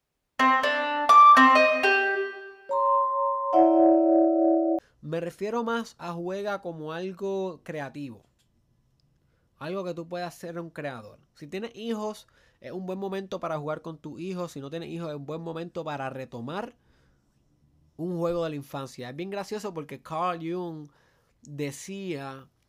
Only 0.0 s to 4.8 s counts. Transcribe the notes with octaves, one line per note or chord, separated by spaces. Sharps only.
C4
D4
D6
C4
D#5
G4
C#5 A#5 C6
E4 C#5 D5 E5 F#5